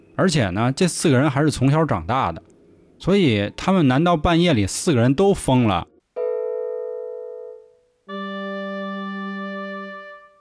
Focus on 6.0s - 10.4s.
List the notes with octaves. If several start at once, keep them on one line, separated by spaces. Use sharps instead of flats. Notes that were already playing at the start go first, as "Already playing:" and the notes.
A4 B4 E5
G3 D5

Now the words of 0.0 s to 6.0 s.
而且呢，这四个人还是从小长大的。所以他们难道半夜里四个人都疯了